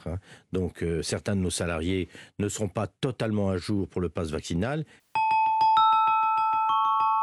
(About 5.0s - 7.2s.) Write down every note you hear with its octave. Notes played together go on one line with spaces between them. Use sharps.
A5
A5
A5
A5
E6
A5
A5
A5
A5
A5
C#6
C#6
A5